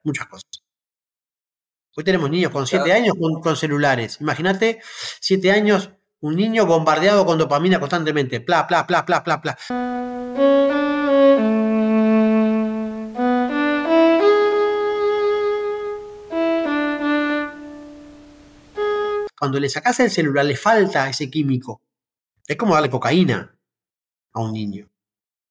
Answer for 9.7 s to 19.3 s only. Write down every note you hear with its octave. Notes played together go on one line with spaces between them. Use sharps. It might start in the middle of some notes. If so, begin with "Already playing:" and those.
Already playing: B3
C#4
D4
C#4
A3
B3
D4
E4
G#4
G#4
E4
D4
D4
G#4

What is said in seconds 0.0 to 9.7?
Muchas cosas. Hoy tenemos niños con 7 años con, con celulares. Imagínate, 7 años, un niño bombardeado con dopamina constantemente. Pla, pla, pla, pla, pla, pla.